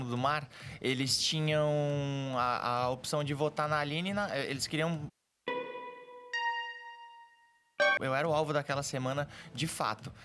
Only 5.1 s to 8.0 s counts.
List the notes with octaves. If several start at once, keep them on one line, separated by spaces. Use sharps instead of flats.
B4
A#5
D5 G5 C#6